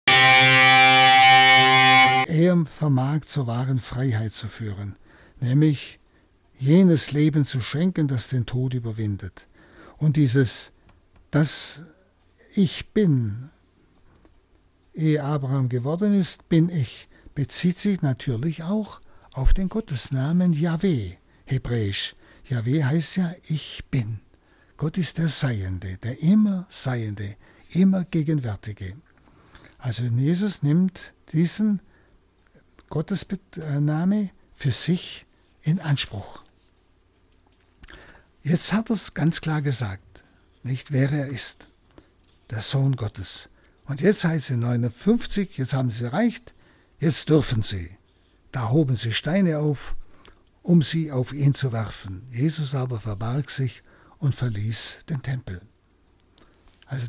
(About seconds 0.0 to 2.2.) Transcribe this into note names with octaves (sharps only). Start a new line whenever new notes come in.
C4 G4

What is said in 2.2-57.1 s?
er vermag zur wahren Freiheit zu führen, nämlich jenes Leben zu schenken, das den Tod überwindet. Und dieses, das ich bin, ehe Abraham geworden ist, bin ich, bezieht sich natürlich auch auf den Gottesnamen Yahweh hebräisch. Jahweh heißt ja, ich bin. Gott ist der Seiende, der immer Seiende, immer Gegenwärtige. Also Jesus nimmt diesen Gottesname für sich in Anspruch. Jetzt hat er es ganz klar gesagt, nicht wer er ist, der Sohn Gottes. Und jetzt heißt sie 59, jetzt haben sie erreicht, jetzt dürfen sie. Da hoben sie Steine auf um sie auf ihn zu werfen. Jesus aber verbarg sich und verließ den Tempel. Also